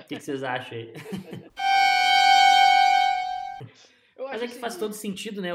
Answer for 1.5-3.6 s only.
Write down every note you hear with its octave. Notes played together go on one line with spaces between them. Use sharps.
F#5 G5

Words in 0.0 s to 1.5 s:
O que, que vocês acham aí?